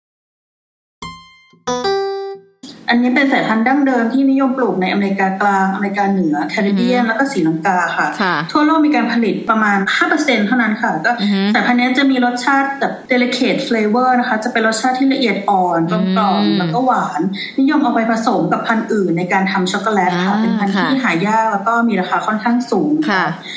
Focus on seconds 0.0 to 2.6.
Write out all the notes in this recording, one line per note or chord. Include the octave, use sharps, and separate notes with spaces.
C6
B3
G4